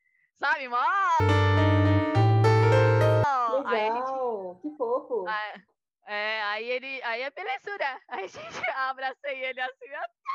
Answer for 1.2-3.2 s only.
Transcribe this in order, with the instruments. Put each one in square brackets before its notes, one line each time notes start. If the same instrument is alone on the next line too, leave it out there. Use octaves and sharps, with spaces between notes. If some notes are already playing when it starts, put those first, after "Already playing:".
Already playing: [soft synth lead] G2 [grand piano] A4 A#4
[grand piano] D4
D#4
D#4
[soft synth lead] A2 [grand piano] G4
[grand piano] A4
A#4
C5
D#5